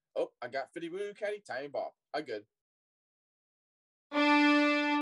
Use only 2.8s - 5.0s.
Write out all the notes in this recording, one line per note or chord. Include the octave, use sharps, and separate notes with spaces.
D4